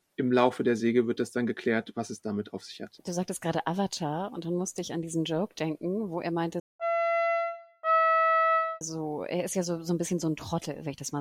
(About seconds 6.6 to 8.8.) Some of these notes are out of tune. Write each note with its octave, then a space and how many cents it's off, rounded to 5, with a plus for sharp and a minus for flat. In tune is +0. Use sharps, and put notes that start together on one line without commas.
E5 +40
E5 -25